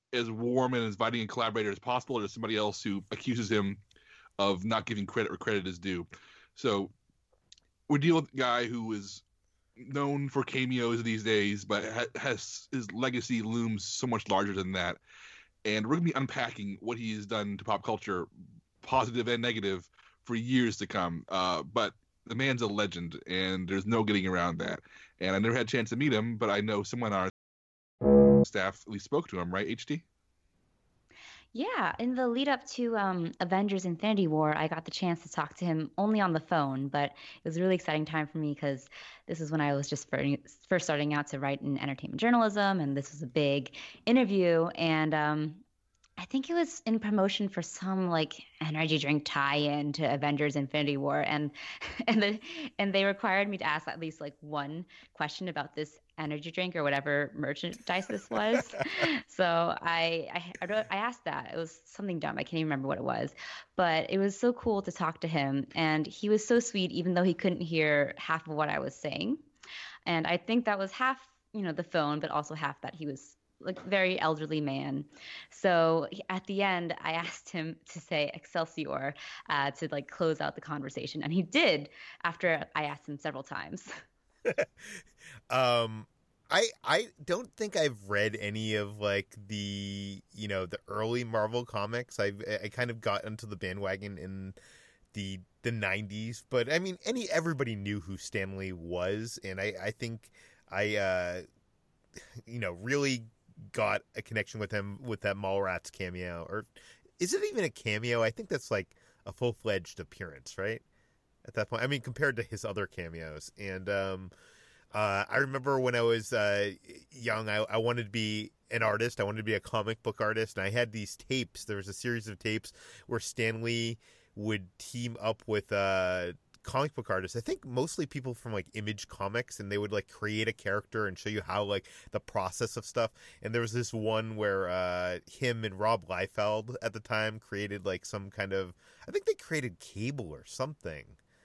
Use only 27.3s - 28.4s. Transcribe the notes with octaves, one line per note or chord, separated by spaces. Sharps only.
C#2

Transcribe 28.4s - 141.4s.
staff at least spoke to him, right, HT? Yeah, in the lead up to um, Avengers Infinity War, I got the chance to talk to him only on the phone, but it was a really exciting time for me because this is when I was just first starting out to write in entertainment journalism, and this was a big interview. And um, I think it was in promotion for some like energy drink tie-in to Avengers Infinity War and and the and they required me to ask at least like one question about this energy drink or whatever merchandise this was. so I, I I wrote, I asked that. It was something dumb. I can't even remember what it was. But it was so cool to talk to him and he was so sweet even though he couldn't hear half of what I was saying. And I think that was half, you know, the phone but also half that he was like very elderly man. So at the end, I asked him to say Excelsior uh, to like close out the conversation, and he did after I asked him several times. um, I I don't think I've read any of like the you know the early Marvel comics. I've I kind of got into the bandwagon in the the 90s but i mean any everybody knew who Stan Lee was and i i think i uh you know really got a connection with him with that Mallrats cameo, or is it even a cameo? I think that's like a full fledged appearance, right? At that point, I mean, compared to his other cameos, and um, Uh, I remember when I was uh, young, I, I wanted to be an artist. I wanted to be a comic book artist, and I had these tapes. There was a series of tapes where Stan Lee would team up with uh, comic book artists. I think mostly people from like Image Comics, and they would like create a character and show you how like the process of stuff. And there was this one where uh, him and Rob Liefeld at the time created like some kind of. I think they created Cable or something